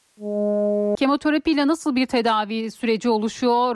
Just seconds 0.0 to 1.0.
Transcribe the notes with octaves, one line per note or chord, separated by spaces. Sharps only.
G#3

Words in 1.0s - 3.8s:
Kemoterapiyle nasıl bir tedavi süreci oluşuyor?